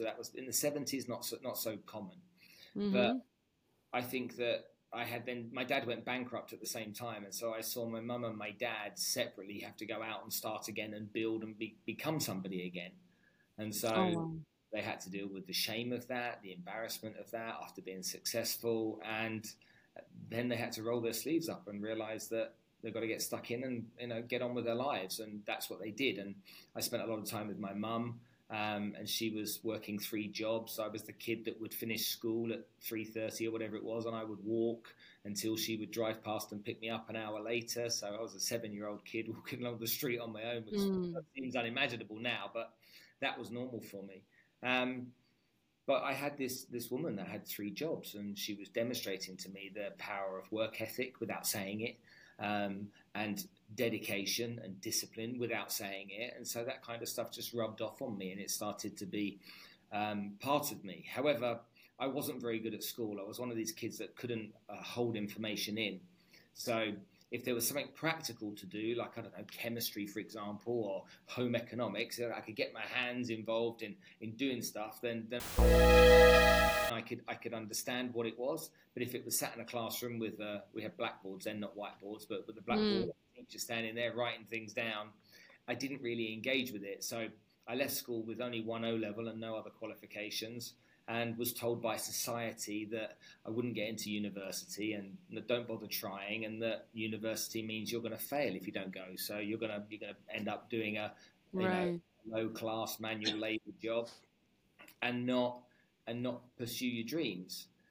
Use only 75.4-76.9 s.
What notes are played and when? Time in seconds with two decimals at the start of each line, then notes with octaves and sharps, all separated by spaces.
75.58 A#1 B4 D#5 E5 G#5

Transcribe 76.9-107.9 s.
I could I could understand what it was. But if it was sat in a classroom with uh, we have blackboards, then not whiteboards, but with the blackboard mm. teacher standing there writing things down, I didn't really engage with it. So I left school with only one O level and no other qualifications and was told by society that I wouldn't get into university and don't bother trying, and that university means you're going to fail if you don't go. So you're going to you're going to end up doing a right. know, low class manual labour job and not and not pursue your dreams.